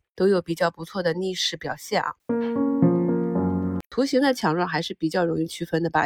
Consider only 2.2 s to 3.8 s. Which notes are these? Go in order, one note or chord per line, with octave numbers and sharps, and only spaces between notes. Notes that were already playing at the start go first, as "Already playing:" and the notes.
A#3
C#4
F3
A#3
F#2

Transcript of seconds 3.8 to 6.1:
图形的强弱还是比较容易区分的吧？